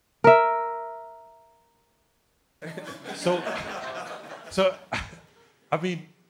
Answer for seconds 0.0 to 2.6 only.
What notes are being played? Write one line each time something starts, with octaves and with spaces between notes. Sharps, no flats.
A#4 E5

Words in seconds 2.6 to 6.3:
So, so, I mean,